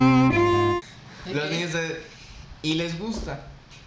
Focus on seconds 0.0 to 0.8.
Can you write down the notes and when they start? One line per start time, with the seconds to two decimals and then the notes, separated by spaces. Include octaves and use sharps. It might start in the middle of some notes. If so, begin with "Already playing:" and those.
Already playing: C3 C4
0.32 G#2 F4
0.53 G#2